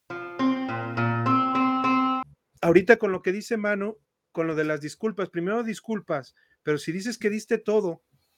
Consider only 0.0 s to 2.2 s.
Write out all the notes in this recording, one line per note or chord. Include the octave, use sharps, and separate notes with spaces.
F3
C4
A#2
A#2
C4
C4
C4